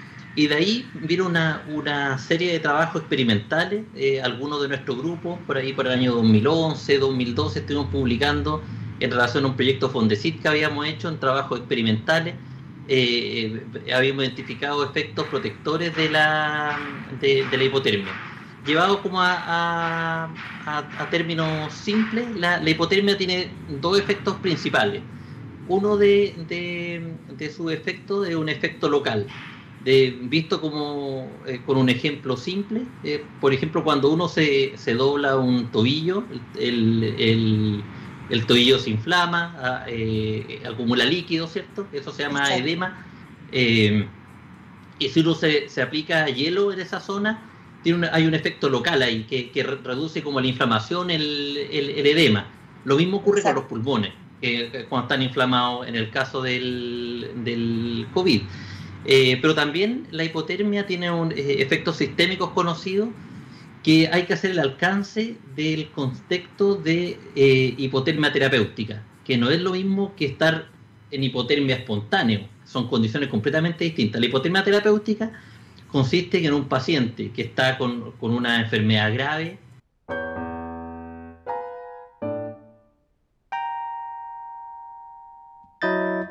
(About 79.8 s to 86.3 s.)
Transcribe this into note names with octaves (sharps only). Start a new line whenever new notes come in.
E2 B4 C#5 C#6 G6
E2
B4 F5 G#5 A#5
A2 D4 D5
G5 A#5
F#3 E4 D#5 G6 A6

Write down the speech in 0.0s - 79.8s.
Y de ahí vino una, una serie de trabajos experimentales, eh, algunos de nuestro grupo, por ahí por el año 2011, 2012, estuvimos publicando en relación a un proyecto Fondesit que habíamos hecho en trabajos experimentales. Eh, habíamos identificado efectos protectores de la, de la hipotermia llevado como a, términos simples, la, hipotermia tiene dos efectos principales. Uno de, de, sus efectos es un efecto local, de, visto como eh, con un ejemplo simple. Eh, por ejemplo, cuando uno se, dobla un tobillo, el, tobillo se inflama, ah, eh, acumula líquido, ¿cierto? Eso se llama edema. y si uno se, se aplica hielo en esa zona, hay un efecto local ahí que, reduce como la inflamación, el, edema. Lo mismo ocurre con los pulmones, cuando están inflamados en el caso del, COVID. Eh, pero también la hipotermia tiene un, eh, efectos sistémicos conocidos que hay que hacer el alcance del contexto de eh, hipotermia terapéutica, que no es lo mismo que estar en hipotermia espontánea, son condiciones completamente distintas. La hipotermia terapéutica consiste en un paciente que está con, una enfermedad grave,